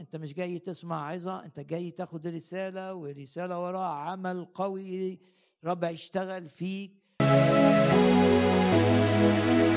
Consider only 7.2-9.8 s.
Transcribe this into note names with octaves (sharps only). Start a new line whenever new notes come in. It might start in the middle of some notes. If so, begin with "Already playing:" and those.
Already playing: C#3 E3 G#3 C#4 E5
F#2 F#3 B3 G#4
G#2 G#3 B3 E4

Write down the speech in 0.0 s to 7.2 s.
انت مش جاي تسمع عظة انت جاي تاخد رسالة ورسالة وراها عمل قوي رب هيشتغل فيك.